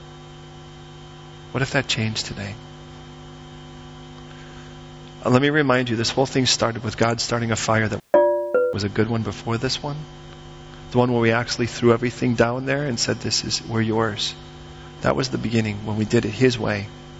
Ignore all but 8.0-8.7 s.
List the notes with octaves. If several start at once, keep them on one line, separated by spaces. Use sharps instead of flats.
F4 D5
B4